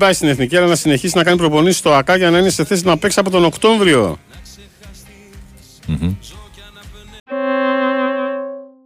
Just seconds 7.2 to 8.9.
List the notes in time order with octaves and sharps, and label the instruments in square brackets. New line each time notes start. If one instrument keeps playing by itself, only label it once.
[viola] C4 [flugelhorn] C#5